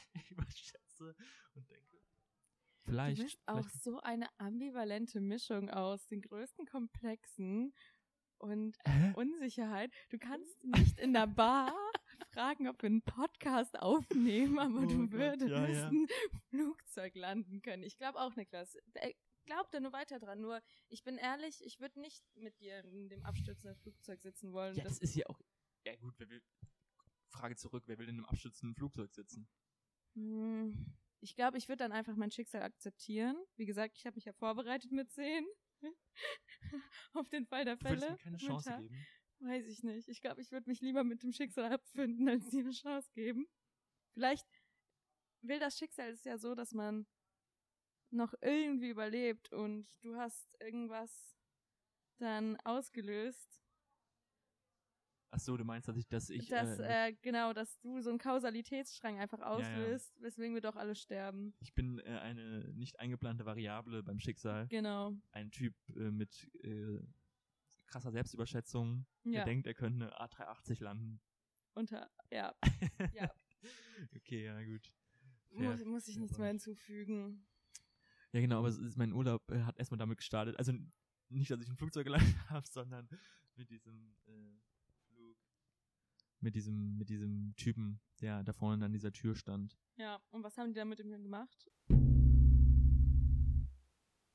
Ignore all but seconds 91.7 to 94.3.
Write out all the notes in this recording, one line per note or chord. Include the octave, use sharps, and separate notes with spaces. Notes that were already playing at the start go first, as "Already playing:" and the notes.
D#1 C2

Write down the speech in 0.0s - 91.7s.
überschätze und denke, vielleicht, Du bist auch vielleicht so eine ambivalente Mischung aus den größten Komplexen und Hä? Unsicherheit. Du kannst nicht in der Bar fragen, ob wir einen Podcast aufnehmen, aber Oh du Gott, würdest ja, ja. ein Flugzeug landen können. Ich glaube auch, Niklas. Äh, Glaub da nur weiter dran. Nur, ich bin ehrlich, ich würde nicht mit dir in dem abstürzenden Flugzeug sitzen wollen. Ja, das ist ja auch. Ja, gut, wer will. Frage zurück, wer will in einem abstützenden Flugzeug sitzen? Hm, Ich glaube, ich würde dann einfach mein Schicksal akzeptieren. Wie gesagt, ich habe mich ja vorbereitet mit 10. Auf den Fall der Du Fälle. mir keine Chance geben. Weiß ich nicht. Ich glaube, ich würde mich lieber mit dem Schicksal abfinden, als dir eine Chance geben. Vielleicht will das Schicksal es ja so, dass man noch irgendwie überlebt und du hast irgendwas dann ausgelöst, Ach so, du meinst, dass ich, dass ich. dass, äh, äh, genau, dass du so einen Kausalitätsstrang einfach auslöst, weswegen wir doch alle sterben. ich bin äh, eine nicht eingeplante Variable beim Schicksal. Genau. Ein Typ äh, mit äh, krasser Selbstüberschätzung. Ja. Der denkt, er könnte eine A380 landen. Unter, ja, Ja. okay, ja, gut. Fair. muss, muss ich nichts mehr hinzufügen. Ja, genau, aber mein Urlaub äh, hat erstmal damit gestartet. Also nicht, dass ich ein Flugzeug gelandet habe, sondern mit diesem äh, Flug. Mit diesem, mit diesem Typen, der da vorne an dieser Tür stand. Ja, und was haben die da mit ihm gemacht?